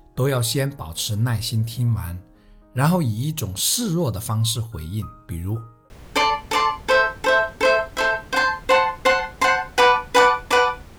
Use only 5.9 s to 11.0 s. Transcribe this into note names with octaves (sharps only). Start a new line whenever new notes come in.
A4 D5 A5 C6
A4 D5 A5 C6
A4 C5 E5
A4 C5 E5
A4 C5 E5
A4 C5 E5
C5 F#5 A5 C6
C5 F#5 A5 C6
C5 F#5 A5 C6
C5 F#5 A5 C6
B4 F#5 A5 D6
B4 F#5 A5 D6
B4 F#5 A5 D6